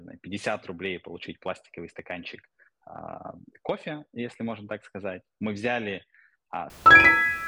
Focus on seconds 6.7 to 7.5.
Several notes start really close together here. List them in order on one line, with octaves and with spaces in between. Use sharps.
E6 G#6 D7 D#7 B6